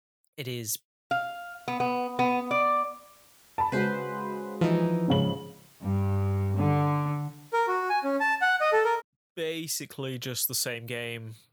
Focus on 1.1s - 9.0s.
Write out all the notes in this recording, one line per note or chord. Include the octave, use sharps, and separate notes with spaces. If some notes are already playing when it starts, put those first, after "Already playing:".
F5
B3
B3
B3
D5
A5 B5
C#3 G#3 F#4 B4 C5
E3 F3 D#4
G#2 C#3 F#7
G2
D3
A#4
F#4
G#5
C#4
A5
F#5
D#5
A4
A#4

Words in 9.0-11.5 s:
basically just the same game,